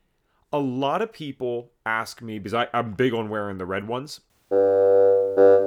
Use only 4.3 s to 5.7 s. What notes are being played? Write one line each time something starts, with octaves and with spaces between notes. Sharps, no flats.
G2
G2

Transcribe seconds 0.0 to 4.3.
A lot of people ask me because I, am big on wearing the red ones